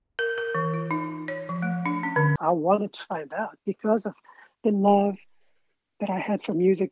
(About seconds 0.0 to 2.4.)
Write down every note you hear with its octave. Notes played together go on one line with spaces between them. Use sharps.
A#4
A#4
E3
F4
D#4
C#5
F3
A3
D4
C#4
D3